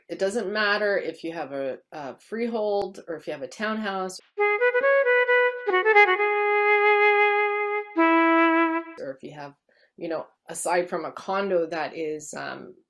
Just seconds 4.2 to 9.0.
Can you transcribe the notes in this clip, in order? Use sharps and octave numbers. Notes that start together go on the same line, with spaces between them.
G#4
B4
B4
C#5
B4
B4
G#4
F#4
A4
G#4
F#4
G#4
E4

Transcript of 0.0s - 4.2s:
It doesn't matter if you have a, a, freehold or if you have a townhouse